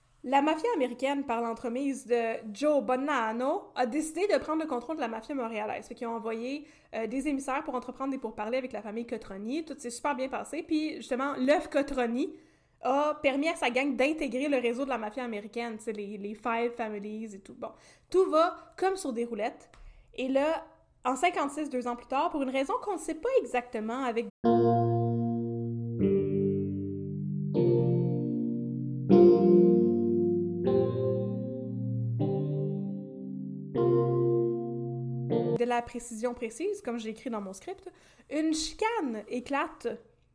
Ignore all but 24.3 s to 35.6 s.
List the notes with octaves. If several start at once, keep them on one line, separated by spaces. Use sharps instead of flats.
A#2 A#3 F4
G2 D3 G3
C3 F3 A#3 D4
G2 F3 A#3 F4
A#2 G3 C4
D3 G3 C4
C3 A#3 F4
D3 F3 A#3 D4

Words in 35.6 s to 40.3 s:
de la précision précise, comme j'ai écrit dans mon script, une chicane éclate